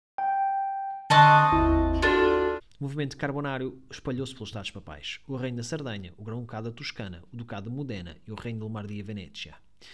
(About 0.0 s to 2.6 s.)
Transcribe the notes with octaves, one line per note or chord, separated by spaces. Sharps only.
G5
D3 C4 D#5 A5 C#6 F#6
G1 D#2 E4
D4 F4 F#4 A4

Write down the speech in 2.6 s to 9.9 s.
o movimento carbonário espalhou-se pelos Estados Papais, o Reino da Sardanha, o Grão-Ducado da Toscana, o Ducado de Modena e o Reino de Lombardia-Venécia.